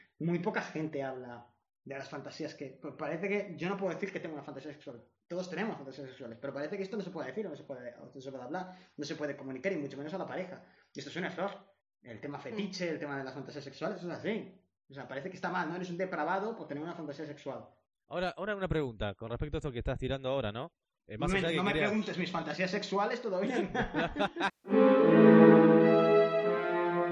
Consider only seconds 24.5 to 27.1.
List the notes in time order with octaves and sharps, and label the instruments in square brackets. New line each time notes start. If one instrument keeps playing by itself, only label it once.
[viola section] G3 G#3 C4 C#4 A4
E3 G#3 A3 D#4
G#4 E5
F3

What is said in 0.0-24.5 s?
Muy poca gente habla de las fantasías que... Pues parece que yo no puedo decir que tengo una fantasía sexual Todos tenemos fantasías sexuales, pero parece que esto no se puede decir, no se puede, no se puede hablar, no se puede comunicar y mucho menos a la pareja. Y esto es un error. El tema fetiche, el tema de las fantasías sexuales, eso es así. O sea, parece que está mal, ¿no? Eres un depravado por tener una fantasía sexual. Ahora, ahora una pregunta con respecto a esto que estás tirando ahora, ¿no? Eh, No más me, que quería- preguntes mis fantasías sexuales, bien.